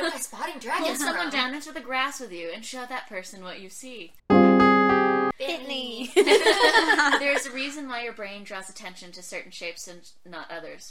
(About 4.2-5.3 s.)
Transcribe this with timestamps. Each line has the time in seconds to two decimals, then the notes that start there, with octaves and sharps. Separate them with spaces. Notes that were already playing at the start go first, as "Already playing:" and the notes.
4.30 G3 C4 F4 G#4
4.60 G#4
4.89 G4